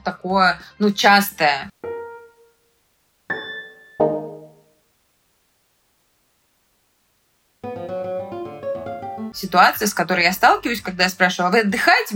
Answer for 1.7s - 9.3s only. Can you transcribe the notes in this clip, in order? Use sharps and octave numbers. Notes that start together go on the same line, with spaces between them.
A#4
A6
D#3 G#3 A#3 D#4
B3
F3
F#3
F#3
G3
F4
D3
C#5
E2
F5
G4
A3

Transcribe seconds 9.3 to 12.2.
ситуация, с которой я сталкиваюсь, когда я спрашиваю, а вы отдыхаете?